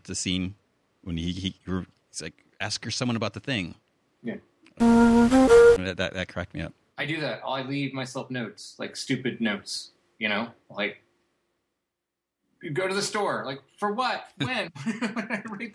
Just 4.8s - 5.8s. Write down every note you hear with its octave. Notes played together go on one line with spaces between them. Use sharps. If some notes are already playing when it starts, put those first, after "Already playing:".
Already playing: A#3
C4
A#4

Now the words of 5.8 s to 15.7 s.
mean, that, that that cracked me up. I do that. I leave myself notes like stupid notes. You know, like go to the store. Like for what? When? when I read